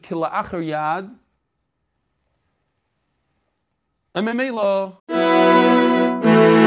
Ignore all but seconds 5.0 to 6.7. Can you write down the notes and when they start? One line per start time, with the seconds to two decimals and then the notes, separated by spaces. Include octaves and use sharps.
5.12 F#3 B3 E4 B4
6.22 E3 A3 F#4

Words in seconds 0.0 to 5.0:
kila'achar yad. And